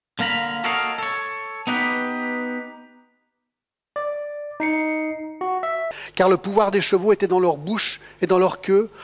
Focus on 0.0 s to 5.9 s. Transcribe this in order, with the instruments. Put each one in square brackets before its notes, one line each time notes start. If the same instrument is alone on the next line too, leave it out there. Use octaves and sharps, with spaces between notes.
[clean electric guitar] D3 A#3 F5 A#5 B5
F#4 A4 A#4 C#5 D#5 F5
A4 C#5
B3 D#4 G4 B4
[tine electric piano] D5
D#4 C7 C#7
F#4
E5